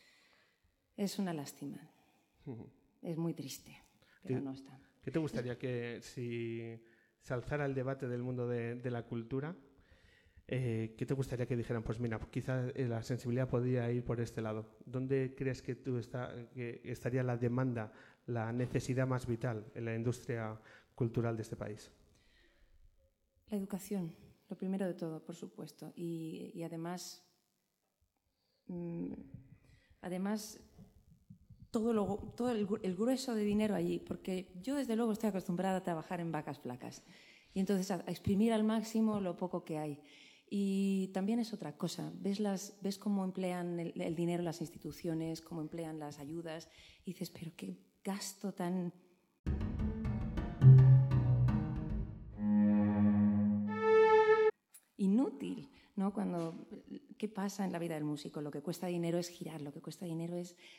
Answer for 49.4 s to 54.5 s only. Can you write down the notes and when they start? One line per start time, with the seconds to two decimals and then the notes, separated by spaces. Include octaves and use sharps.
49.47 D2
49.61 B3
49.79 A3
50.05 A#1
50.21 E3
50.37 F4
50.61 C3
50.78 C#4
51.11 B1
51.48 D#3
51.76 D#3
51.90 A1
52.34 G#2
53.69 A4